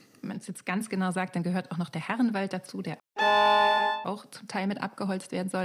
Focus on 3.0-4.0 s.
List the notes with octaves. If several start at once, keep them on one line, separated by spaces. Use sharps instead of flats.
G#3 A5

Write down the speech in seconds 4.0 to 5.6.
auch zum Teil mit abgeholzt werden soll.